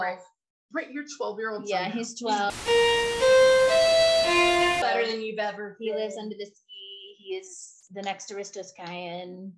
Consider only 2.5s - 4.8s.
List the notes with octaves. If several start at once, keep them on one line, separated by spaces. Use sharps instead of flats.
A#4
C5
E5
F4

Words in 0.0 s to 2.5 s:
Right. right, your 12 year old son. Yeah, he's He's twelve.